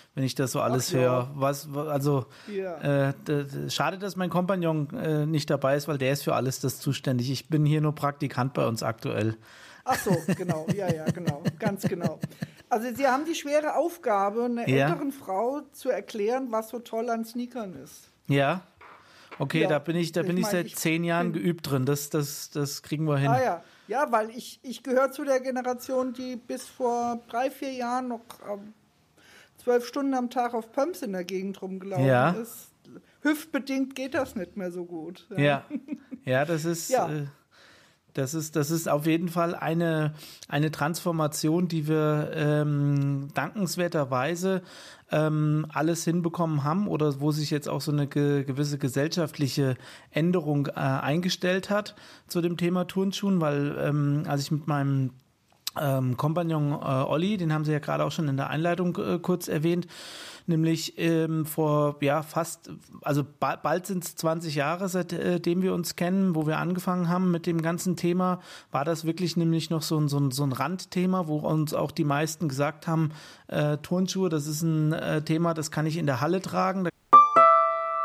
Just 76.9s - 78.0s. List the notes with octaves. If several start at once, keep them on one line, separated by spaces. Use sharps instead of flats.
D6
E5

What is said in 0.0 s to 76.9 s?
wenn ich das so alles Ach, höre. Ja. Was also ja. äh, schade, dass mein Kompagnon äh, nicht dabei ist, weil der ist für alles das zuständig. Ich bin hier nur Praktikant bei uns aktuell. Ach so, genau, ja, ja, genau, ganz genau. Also Sie haben die schwere Aufgabe, einer älteren Frau zu erklären, was so toll an Sneakern ist. Ja. Okay, ja, da bin ich, da bin ich, mein, seit ich zehn Jahren geübt drin. Das, das, das kriegen wir hin. Ah ja, ja, weil ich, ich gehöre zu der Generation, die bis vor drei, vier Jahren noch ähm, zwölf Stunden am Tag auf Pumps in der Gegend rumgelaufen ja. ist. Hüftbedingt geht das nicht mehr so gut. Ja, ja, ja das ist. Ja. Äh, das ist, das ist auf jeden Fall eine, eine Transformation, die wir ähm, dankenswerterweise ähm, alles hinbekommen haben oder wo sich jetzt auch so eine ge gewisse gesellschaftliche Änderung äh, eingestellt hat zu dem Thema Turnschuhen, weil ähm, als ich mit meinem ähm, Kompagnon äh, Olli, den haben Sie ja gerade auch schon in der Einleitung äh, kurz erwähnt, nämlich ähm, vor ja fast, also ba bald sind es 20 Jahre, seitdem äh, wir uns kennen, wo wir angefangen haben mit dem ganzen Thema, war das wirklich nämlich noch so ein, so ein, so ein Randthema, wo uns auch die meisten gesagt haben, äh, Turnschuhe, das ist ein äh, Thema, das kann ich in der Halle tragen, da